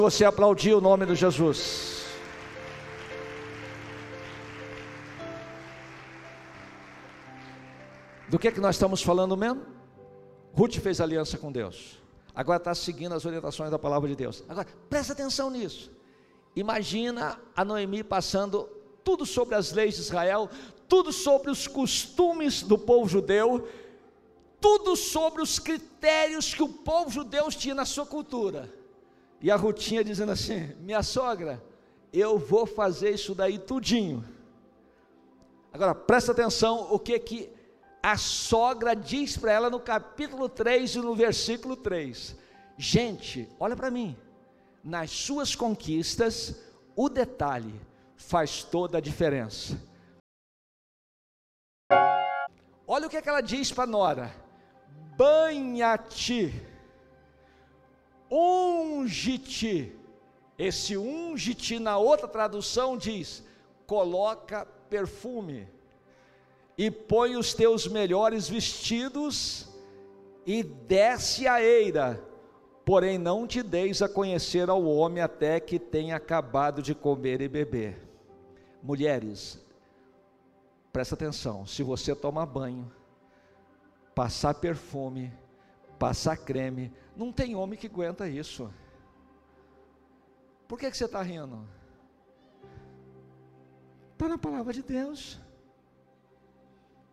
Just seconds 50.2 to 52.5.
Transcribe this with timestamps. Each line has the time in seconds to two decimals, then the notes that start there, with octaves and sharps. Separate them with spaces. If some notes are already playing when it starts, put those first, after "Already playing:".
51.90 C#5 F5 F#5 G#5